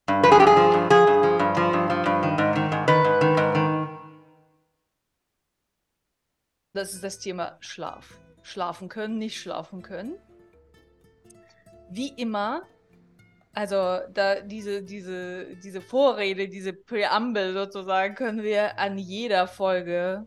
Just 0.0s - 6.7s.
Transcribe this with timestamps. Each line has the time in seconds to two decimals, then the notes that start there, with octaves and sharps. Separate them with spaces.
0.08 G2
0.23 F3 B4
0.32 G#4
0.40 G2 G4
0.47 G#4
0.57 F3
0.74 G2
0.90 F3 G#4
1.07 G2
1.23 F3
1.39 G2
1.57 F3
1.73 G2
1.90 F3
2.06 G2
2.23 D#3
2.38 G#2
2.56 D#3
2.72 G#2
2.88 D#3 B4
3.04 G#2
3.21 D#3
3.37 G#2
3.55 D#3